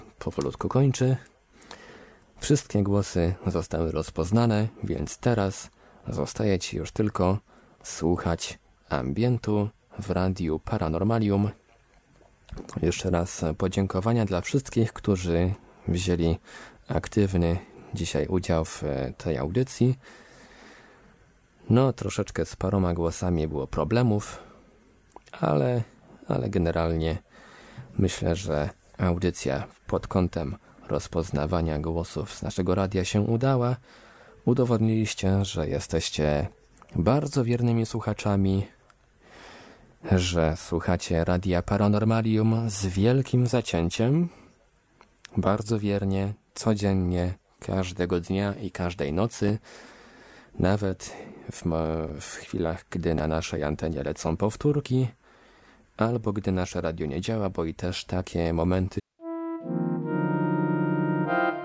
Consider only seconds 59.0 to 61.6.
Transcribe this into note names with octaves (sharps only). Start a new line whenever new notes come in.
E4
D#3 F3 A#3 C4
D3 F3 F#3 D#4 A#4
E4 F4 C5 D#5 F5 G5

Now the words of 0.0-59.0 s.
powolutku kończy, wszystkie głosy zostały rozpoznane, więc teraz zostaje Ci już tylko słuchać ambientu w radiu Paranormalium jeszcze raz podziękowania dla wszystkich, którzy wzięli aktywny dzisiaj udział w tej audycji. No, troszeczkę z paroma głosami było problemów, ale, ale generalnie myślę, że audycja pod kątem rozpoznawania głosów z naszego radia się udała. Udowodniliście, że jesteście bardzo wiernymi słuchaczami że słuchacie Radia Paranormalium z wielkim zacięciem, bardzo wiernie, codziennie, każdego dnia i każdej nocy, nawet w, w chwilach, gdy na naszej antenie lecą powtórki albo gdy nasze radio nie działa, bo i też takie momenty